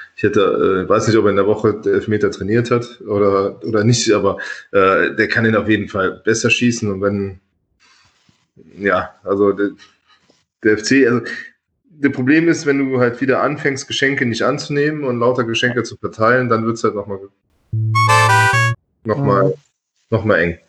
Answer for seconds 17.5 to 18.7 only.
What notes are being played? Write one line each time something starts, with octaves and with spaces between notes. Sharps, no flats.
A2
C#6
A4 C5 D5
G4 B4
A#2 C#5